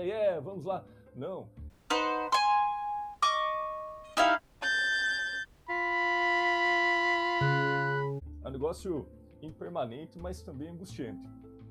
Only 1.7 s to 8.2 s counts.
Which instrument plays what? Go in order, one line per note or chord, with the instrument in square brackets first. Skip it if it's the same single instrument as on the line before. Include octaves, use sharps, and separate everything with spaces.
[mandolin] D#4 B4 C5 F#5
G#5 C6
D#5 C#6 D6
D#4 E4 G4 F5
[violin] G6 A6
[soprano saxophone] F4 [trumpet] B5 [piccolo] B6
[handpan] C#3 [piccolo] F#6